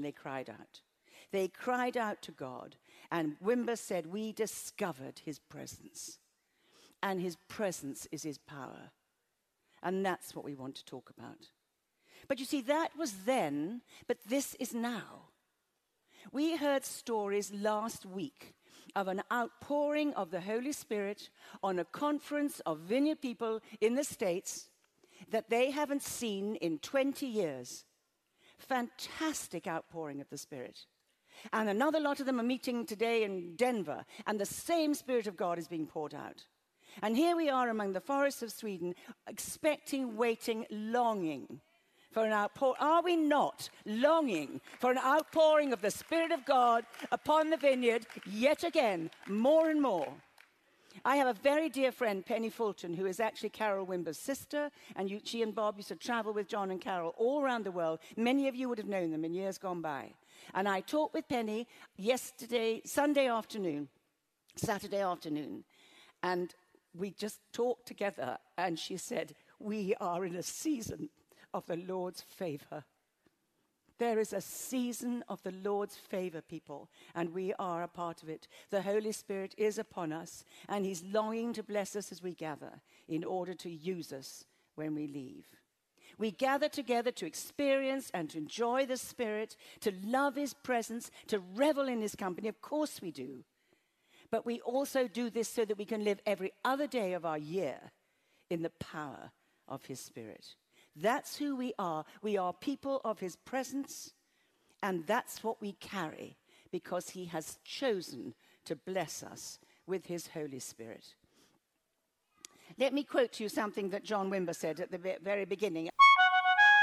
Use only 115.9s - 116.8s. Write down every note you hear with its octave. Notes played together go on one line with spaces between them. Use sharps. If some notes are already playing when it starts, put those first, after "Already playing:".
C#6
F#5
F#5
F#5
G#5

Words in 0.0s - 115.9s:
they cried out. They cried out to God. And Wimber said, We discovered his presence and his presence is his power. And that's what we want to talk about. But you see, that was then, but this is now. We heard stories last week of an outpouring of the Holy Spirit on a conference of vineyard people in the States that they haven't seen in 20 years. Fantastic outpouring of the Spirit. And another lot of them are meeting today in Denver, and the same Spirit of God is being poured out. And here we are among the forests of Sweden, expecting, waiting, longing for an outpouring. Are we not longing for an outpouring of the Spirit of God upon the vineyard yet again, more and more? I have a very dear friend, Penny Fulton, who is actually Carol Wimber's sister, and she and Bob used to travel with John and Carol all around the world. Many of you would have known them in years gone by. And I talked with Penny yesterday, Sunday afternoon, Saturday afternoon, and we just talked together, and she said, We are in a season of the Lord's favor. There is a season of the Lord's favor, people, and we are a part of it. The Holy Spirit is upon us, and He's longing to bless us as we gather in order to use us when we leave. We gather together to experience and to enjoy the Spirit, to love His presence, to revel in His company. Of course, we do. But we also do this so that we can live every other day of our year in the power of His Spirit. That's who we are. We are people of His presence, and that's what we carry because He has chosen to bless us with His Holy Spirit. Let me quote to you something that John Wimber said at the very beginning.